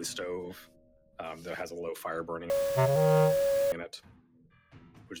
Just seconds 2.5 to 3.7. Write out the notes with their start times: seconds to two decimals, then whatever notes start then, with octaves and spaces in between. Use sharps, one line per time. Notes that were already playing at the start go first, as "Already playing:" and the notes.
Already playing: C#5
2.77 C3
2.87 C#3
2.96 D#3